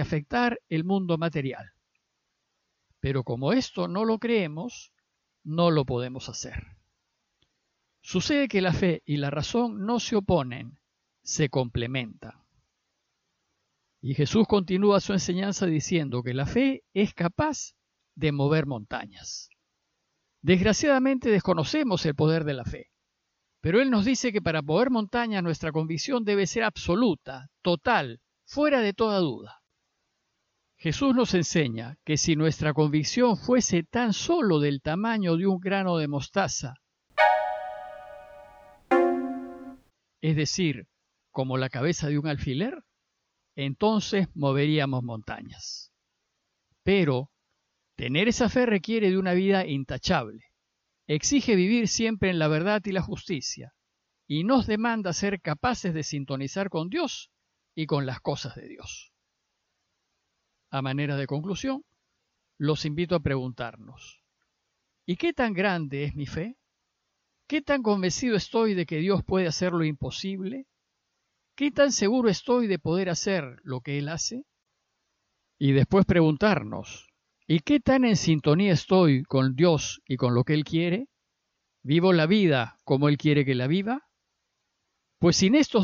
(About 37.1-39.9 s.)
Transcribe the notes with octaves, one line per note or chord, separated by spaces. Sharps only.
D5 D#5 F#5 G#5 A#5
C4 C#4 F4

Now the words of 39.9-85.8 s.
es decir, como la cabeza de un alfiler, entonces moveríamos montañas. Pero tener esa fe requiere de una vida intachable. Exige vivir siempre en la verdad y la justicia, y nos demanda ser capaces de sintonizar con Dios y con las cosas de Dios. A manera de conclusión, los invito a preguntarnos, ¿y qué tan grande es mi fe? ¿Qué tan convencido estoy de que Dios puede hacer lo imposible? ¿Qué tan seguro estoy de poder hacer lo que Él hace? Y después preguntarnos, ¿y qué tan en sintonía estoy con Dios y con lo que Él quiere? ¿Vivo la vida como Él quiere que la viva? Pues sin estos